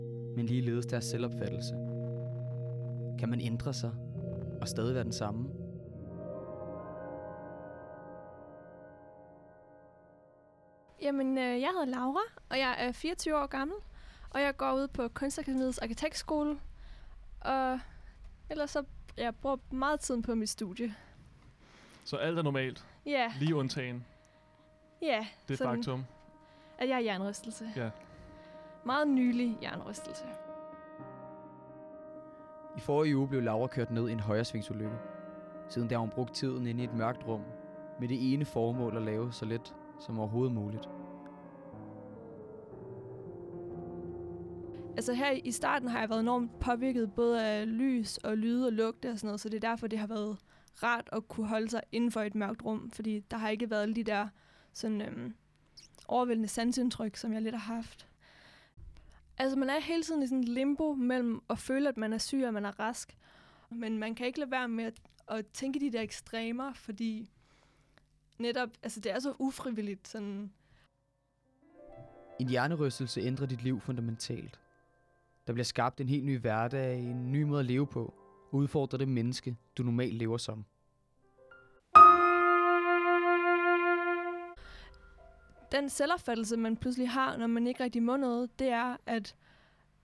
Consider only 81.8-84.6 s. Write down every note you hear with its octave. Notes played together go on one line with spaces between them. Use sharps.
F4 D#6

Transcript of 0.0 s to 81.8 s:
men ligeledes deres selvopfattelse. Kan man ændre sig og stadig være den samme? Jamen, øh, jeg hedder Laura, og jeg er 24 år gammel, og jeg går ud på Kunstakademiets Arkitektskole, og ellers så jeg bruger meget tid på mit studie. Så alt er normalt, Ja, lige undtagen ja. det sådan, faktum. At jeg har hjernerystelse. Ja. Meget nylig hjernerystelse. I forrige uge blev Laura kørt ned i en højresvingsulykke. Siden da har hun brugt tiden inde i et mørkt rum, med det ene formål at lave så let som overhovedet muligt. Altså her i starten har jeg været enormt påvirket både af lys og lyde og lugte og sådan noget, så det er derfor, det har været rart at kunne holde sig inden for et mørkt rum, fordi der har ikke været de der sådan øhm, overvældende sansindtryk, som jeg lidt har haft. Altså man er hele tiden i sådan et limbo mellem at føle, at man er syg og man er rask, men man kan ikke lade være med at, at tænke de der ekstremer, fordi netop, altså det er så ufrivilligt, sådan, En hjernerystelse ændrer dit liv fundamentalt. Der bliver skabt en helt ny hverdag, en ny måde at leve på, og udfordrer det menneske, du normalt lever som.